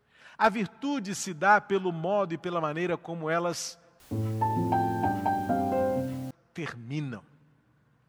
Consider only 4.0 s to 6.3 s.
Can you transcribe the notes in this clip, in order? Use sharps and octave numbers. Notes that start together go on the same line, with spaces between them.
A2
A5
F3 C4
G5
G2 G5
G5
G3 C4 F5
C5
C3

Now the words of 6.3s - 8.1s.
terminam.